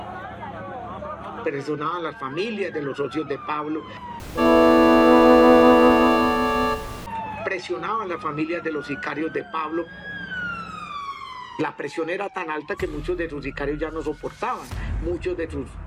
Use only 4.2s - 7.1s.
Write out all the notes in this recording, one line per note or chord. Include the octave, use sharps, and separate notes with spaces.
B3 E4 A4 B4 C#5 D5